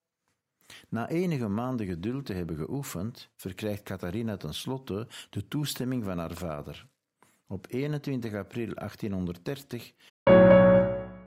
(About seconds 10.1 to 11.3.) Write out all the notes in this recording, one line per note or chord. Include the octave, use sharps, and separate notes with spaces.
B1 A2 F#3 C#5
C#5